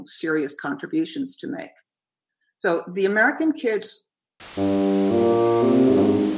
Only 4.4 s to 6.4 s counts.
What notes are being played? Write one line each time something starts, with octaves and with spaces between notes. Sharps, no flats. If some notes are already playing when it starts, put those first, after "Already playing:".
G2
A#2
C3
G#2
G2
G#2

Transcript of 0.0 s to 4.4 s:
serious contributions to make. So the American kids